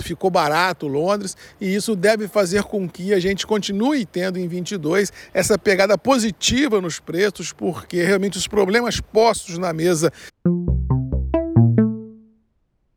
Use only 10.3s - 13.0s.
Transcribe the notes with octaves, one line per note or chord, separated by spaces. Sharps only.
F3
C2
C3
C2
E4
A#2
A3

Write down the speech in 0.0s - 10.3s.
Ficou barato Londres e isso deve fazer com que a gente continue tendo em 22 essa pegada positiva nos preços, porque realmente os problemas postos na mesa